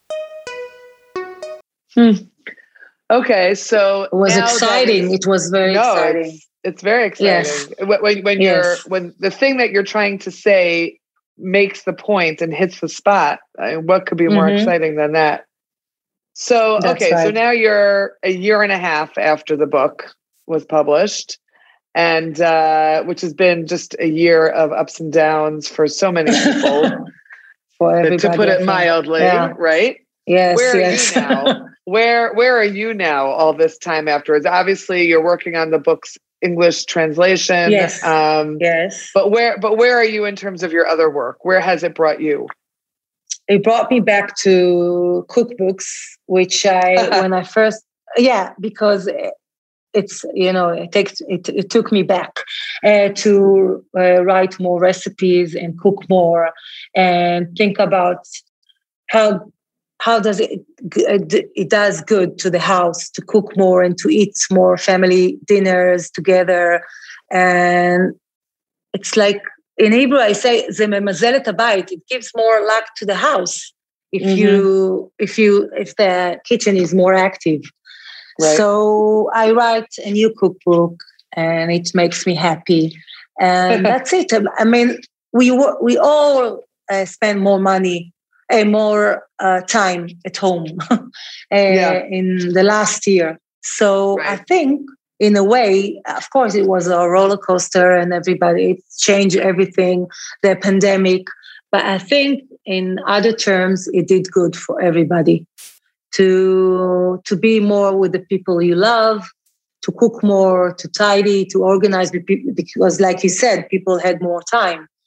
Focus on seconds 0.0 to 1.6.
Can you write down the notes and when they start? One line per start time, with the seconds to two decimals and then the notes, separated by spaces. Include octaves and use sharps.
0.10 D#5
0.47 B4
1.16 F#4
1.43 D#5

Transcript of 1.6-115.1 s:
hmm. okay so it was exciting it was very no, exciting it's, very exciting yes. when, when yes. you're when the thing that you're trying to say makes the point and hits the spot I mean, what could be more mm-hmm. exciting than that so That's okay right. so now you're a year and a half after the book was published and uh, which has been just a year of ups and downs for so many people for. To put it mildly, yeah. right? Yes. Where yes. are you now? where Where are you now? All this time afterwards. Obviously, you're working on the book's English translation. Yes. Um, yes. But where But where are you in terms of your other work? Where has it brought you? It brought me back to cookbooks, which I when I first yeah because it's you know it takes it, it took me back uh, to uh, write more recipes and cook more and think about how how does it it does good to the house to cook more and to eat more family dinners together and it's like in Hebrew I say zememazel et it gives more luck to the house if mm-hmm. you if you if the kitchen is more active Right. So I write a new cookbook and it makes me happy. And that's it. I mean, we, we all uh, spend more money uh, more uh, time at home uh, yeah. in the last year. So right. I think, in a way, of course, it was a roller coaster and everybody, it changed everything, the pandemic. But I think, in other terms, it did good for everybody to to be more with the people you love to cook more to tidy to organize because like you said people had more time